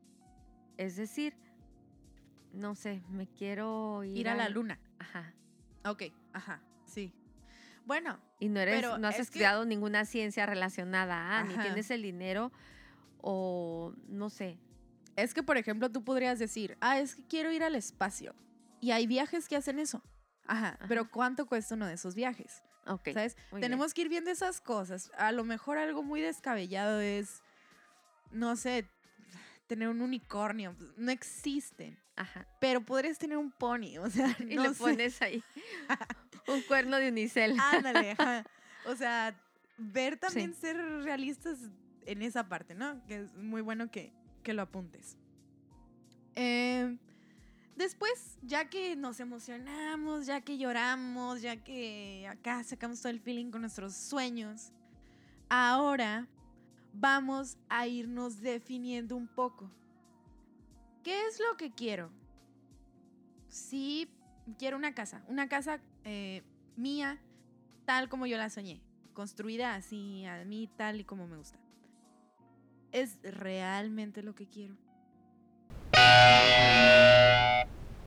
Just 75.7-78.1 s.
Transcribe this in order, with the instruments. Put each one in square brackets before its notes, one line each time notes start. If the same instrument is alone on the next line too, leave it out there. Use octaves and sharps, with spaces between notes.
[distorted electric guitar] D#5 F#5